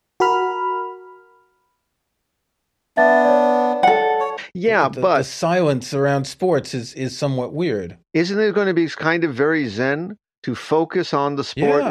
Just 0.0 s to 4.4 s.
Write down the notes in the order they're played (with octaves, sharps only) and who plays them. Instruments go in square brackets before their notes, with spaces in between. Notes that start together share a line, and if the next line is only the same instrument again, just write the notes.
[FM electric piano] F#4 A#4 B5 F6
[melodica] B3 D4 [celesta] E5 A6
[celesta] C#5 D5
[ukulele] A4 F#5
[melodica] C#5